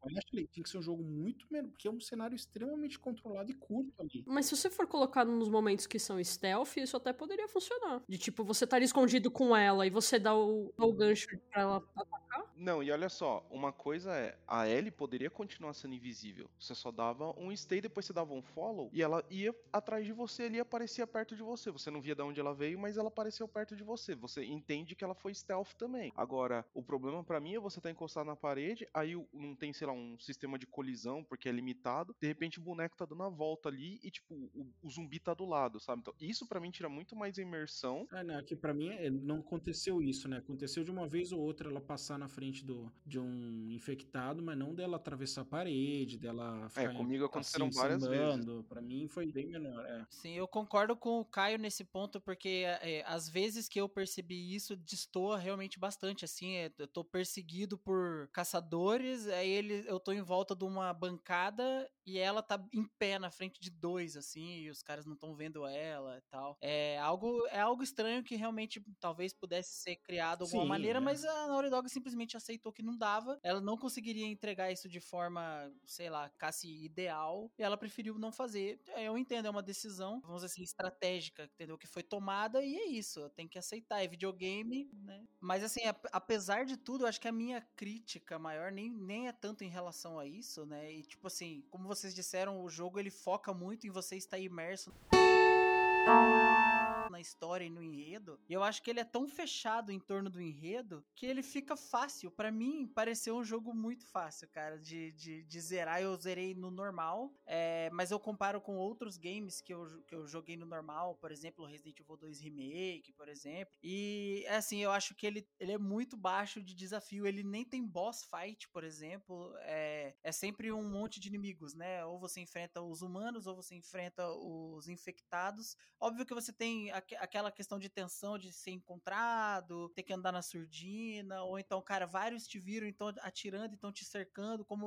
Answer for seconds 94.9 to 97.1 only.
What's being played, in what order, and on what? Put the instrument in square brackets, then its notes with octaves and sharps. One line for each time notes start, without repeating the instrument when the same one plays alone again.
[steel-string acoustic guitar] F#4 A4 [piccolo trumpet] A5
[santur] A3 A#3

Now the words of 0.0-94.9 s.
Ashley, tem que ser um jogo muito menos, porque é um cenário extremamente controlado e curto ali. Mas se você for colocar nos momentos que são stealth, isso até poderia funcionar. De tipo, você tá ali escondido com ela e você dá o, o gancho pra ela atacar. Não, e olha só, uma coisa é, a Ellie poderia continuar sendo invisível. Você só dava um stay, depois você dava um follow, e ela ia atrás de você ali aparecia perto de você. Você não via de onde ela veio, mas ela apareceu perto de você. Você entende que ela foi stealth também. Agora, o problema pra mim é você tá encostado na parede, aí não tem, sei lá, um sistema de colisão, porque é limitado. De repente o boneco tá dando a volta ali e, tipo, o, o zumbi tá do lado, sabe? Então, isso pra mim tira muito mais imersão. Ah, não, aqui pra mim é- não aconteceu isso, né? Aconteceu de uma vez ou outra ela passar na frente do, de um infectado, mas não dela atravessar a parede, dela ficar comigo aconteceram assim, várias vezes. Pra mim foi bem menor, é. Sim, eu concordo com o Caio nesse ponto, porque é, às vezes que eu percebi isso, destoa realmente bastante, assim, é, eu tô perseguido por caçadores, aí ele, eu tô em volta de uma bancada e ela tá em pé na frente de dois, assim, e os caras não estão vendo ela e tal. É algo, é algo estranho que realmente talvez pudesse ser criado de alguma Sim, maneira, é. mas a Naughty Dog simplesmente aceitou que não dava, ela não conseguiria entregar isso de forma, sei lá, quase ideal, e ela preferiu não fazer. É, Eu entendo, é uma decisão, vamos dizer assim, estratégica, entendeu? Que foi tomada e é isso, tem que aceitar, é videogame, né? Mas assim, ap- apesar de tudo, eu acho que a minha crítica maior nem, nem é tanto em relação a isso, né? E tipo assim, como vocês disseram, o jogo ele foca muito em você estar imerso